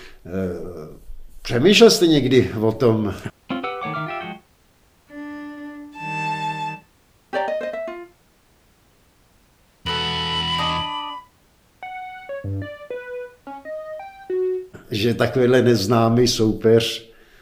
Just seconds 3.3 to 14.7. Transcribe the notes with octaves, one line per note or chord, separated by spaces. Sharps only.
C4 C#4 F4
G4 B4 F#5 E6
D#3 A3 C#5 F#5 D6
D#3 E5 D6 F6
F4 G4 E5
F3 G#3 F#4 G5
D4
D#3 G3 A5
G4 C#5 D5 A#5
D#5
C5 D#5
E5
F4
E2 B3 F#4 A4 B5 F#7
D4 D#5 G#5
F#5
C#5
G2
D5
B4
C#4
D#5
G5
F#4